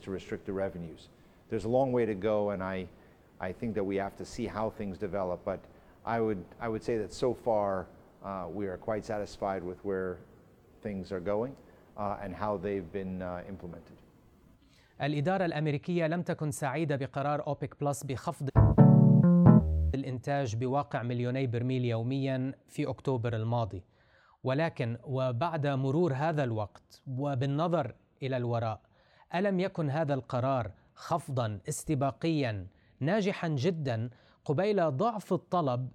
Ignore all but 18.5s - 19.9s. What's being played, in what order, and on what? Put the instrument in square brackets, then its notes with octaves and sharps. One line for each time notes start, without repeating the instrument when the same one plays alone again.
[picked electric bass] A1 D2 G#2
B2 D3 F#3 A3
F3
B2 E3 G#3 A3
D#2